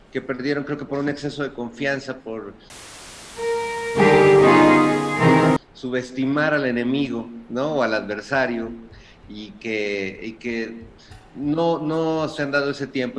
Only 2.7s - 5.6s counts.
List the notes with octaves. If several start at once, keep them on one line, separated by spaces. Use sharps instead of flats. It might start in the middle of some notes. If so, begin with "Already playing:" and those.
A#4
D3 D#3 G3 G4 G#4 A#4
B3 C#4 D#4 F4 G#4
G#4
C3 D#3 E3 C4 G#4 A#4